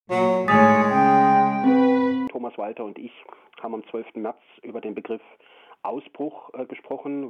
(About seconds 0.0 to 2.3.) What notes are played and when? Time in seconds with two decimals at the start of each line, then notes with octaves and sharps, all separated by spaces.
0.10 A#2 F#3
0.48 A2 D#3 G#3 C#5 G#5 D#6 A6 B6
0.90 C#3 G5
1.64 C4 B4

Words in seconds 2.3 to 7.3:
Thomas Walter und ich haben am 12. März über den Begriff Ausbruch äh, gesprochen.